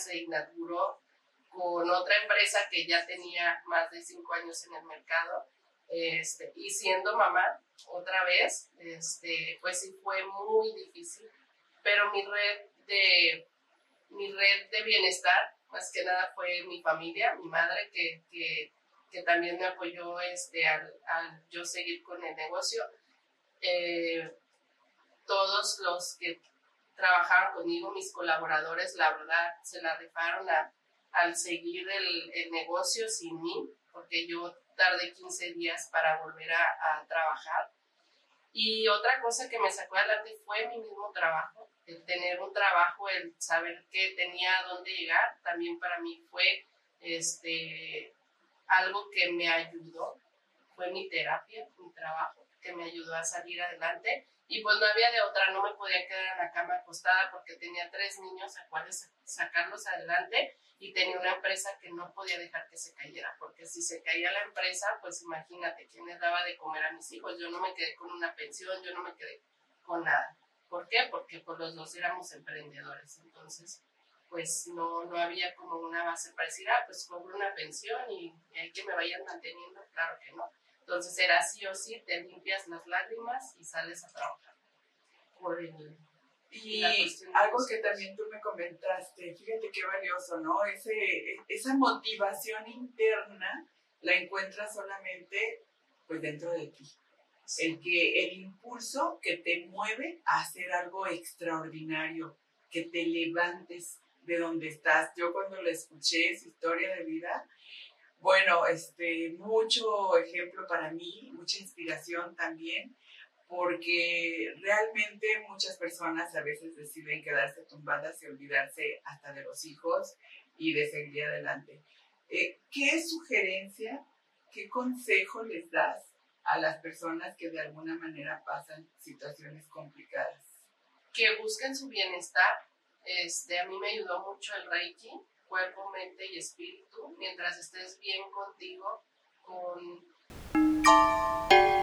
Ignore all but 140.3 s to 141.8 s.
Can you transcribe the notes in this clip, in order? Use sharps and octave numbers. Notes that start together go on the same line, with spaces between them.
D#4
E5 A5 C6 D6 A#6 D7
F#4 G#4 D5 F#5 G5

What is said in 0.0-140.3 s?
se inauguró, con otra empresa que ya tenía más de cinco años en el mercado, este, y siendo mamá otra vez, este, pues sí fue muy difícil, pero mi red de, mi red de bienestar, más que nada fue mi familia, mi madre, que, que que también me apoyó este, al, yo seguir con el negocio. Eh, todos los que trabajaron conmigo, mis colaboradores, la verdad, se la rifaron al seguir el, negocio sin mí, porque yo tardé 15 días para volver a, a, trabajar. Y otra cosa que me sacó adelante fue mi mismo trabajo, el tener un trabajo, el saber que tenía a dónde llegar, también para mí fue este, algo que me ayudó fue mi terapia, mi trabajo, que me ayudó a salir adelante. Y pues no había de otra, no me podía quedar en la cama acostada porque tenía tres niños a cuales sacarlos adelante y tenía una empresa que no podía dejar que se cayera, porque si se caía la empresa, pues imagínate quién les daba de comer a mis hijos. Yo no me quedé con una pensión, yo no me quedé con nada. ¿Por qué? Porque pues los dos éramos emprendedores. Entonces, pues no, no había como una base para decir, ah, pues cobro una pensión y, hay que me vayan manteniendo, claro que no. Entonces era sí o sí, te limpias las lágrimas y sales a trabajar. Por el, y algo que también tú me comentaste, fíjate qué valioso, ¿no? Ese, esa motivación interna la encuentras solamente pues dentro de ti. El que el impulso que te mueve a hacer algo extraordinario, que te levantes, de donde estás. Yo cuando le escuché su historia de vida, bueno, este, mucho ejemplo para mí, mucha inspiración también, porque realmente muchas personas a veces deciden quedarse tumbadas y olvidarse hasta de los hijos y de seguir adelante. Eh, ¿Qué sugerencia, qué consejo les das a las personas que de alguna manera pasan situaciones complicadas? Que busquen su bienestar, este, a mí me ayudó mucho el Reiki, cuerpo, mente y espíritu. Mientras estés bien contigo, con